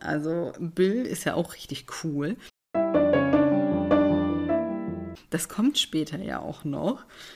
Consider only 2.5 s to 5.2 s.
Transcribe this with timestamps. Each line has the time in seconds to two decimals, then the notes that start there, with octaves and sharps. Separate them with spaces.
2.75 G3 E4 E5
2.94 F2 D4 D5
3.13 C#3 C#4 C#5
3.33 C#4 D4 D5
3.52 G3
3.72 F2
3.91 G3 D4 D5
4.10 F2
4.30 E3
4.49 A#3 E4 E5
4.69 G3
4.88 F2